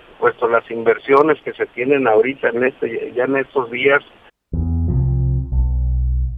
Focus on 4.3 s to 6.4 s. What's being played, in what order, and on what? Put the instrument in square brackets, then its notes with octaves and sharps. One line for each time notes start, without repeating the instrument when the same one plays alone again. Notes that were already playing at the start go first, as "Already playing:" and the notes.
[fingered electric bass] E2
C2 C3 F3
B1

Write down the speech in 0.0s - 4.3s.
puesto las inversiones que se tienen ahorita en este ya en estos días